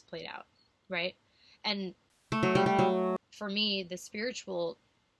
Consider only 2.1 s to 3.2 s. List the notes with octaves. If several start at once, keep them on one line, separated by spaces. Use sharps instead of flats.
A3
F#3
G3
G3
F#3